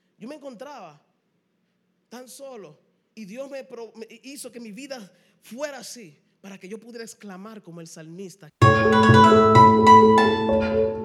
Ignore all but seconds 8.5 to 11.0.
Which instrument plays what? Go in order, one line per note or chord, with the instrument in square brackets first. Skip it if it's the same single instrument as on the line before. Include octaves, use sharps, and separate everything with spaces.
[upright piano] A2 [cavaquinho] C#5
[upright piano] A3
[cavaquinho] B4
C#5
[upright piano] A2
[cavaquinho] B4
E5
[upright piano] A3
[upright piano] A2 [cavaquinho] B5
[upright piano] A3
[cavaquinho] B5
[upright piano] A3
[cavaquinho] A5
[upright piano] A3
C#5
A4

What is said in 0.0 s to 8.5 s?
Yo me encontraba tan solo y Dios me, hizo que mi vida fuera así para que yo pudiera exclamar como el salmista, ¿a